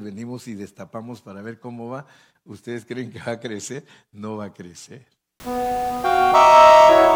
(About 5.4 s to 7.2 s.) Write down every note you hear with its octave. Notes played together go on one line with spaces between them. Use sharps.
B3
F#4 F5 G5
D#5 E5 A#5 C#6 D6 E6
E4 F#4 C#5 C#6